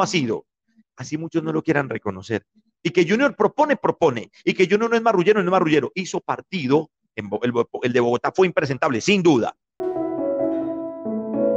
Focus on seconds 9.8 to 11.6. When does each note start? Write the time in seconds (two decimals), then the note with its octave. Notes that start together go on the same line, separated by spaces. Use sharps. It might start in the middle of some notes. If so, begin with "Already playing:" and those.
Already playing: E4 F#4
9.96 E4
10.18 C#4
10.39 E4
10.61 E4
11.05 A3
11.34 C#4
11.38 B3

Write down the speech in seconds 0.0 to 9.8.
sido así muchos no lo quieran reconocer. Y que Junior propone, propone. Y que Junior no es marrullero, no es marrullero. Hizo partido, el, de Bogotá fue impresentable, sin duda.